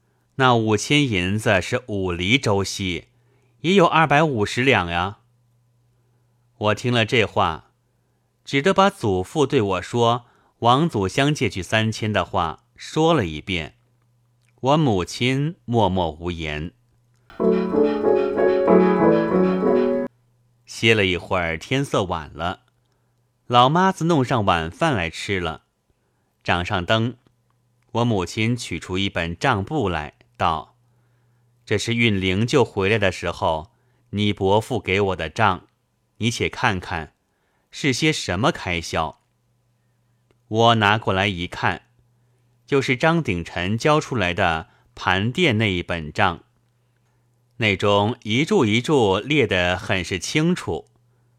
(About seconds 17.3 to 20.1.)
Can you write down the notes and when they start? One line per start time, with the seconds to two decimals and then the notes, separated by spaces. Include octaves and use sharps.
17.39 F#3 A3 E4
17.71 A3 D4 G#4
18.03 G#3 C#4 F#4 C#5
18.35 G#3 C#4 F#4 C#5
18.67 F#3 A3 E4 G#4
18.99 E3 A3 E4 B4 D5
19.31 F#3 C#4 F#4
19.62 G#3 B3 F#4 C#5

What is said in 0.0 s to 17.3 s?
那五千银子是五厘周息。”也有二百五十两呀。我听了这话，只得把祖父对我说王祖香借去三千的话说了一遍。我母亲默默无言。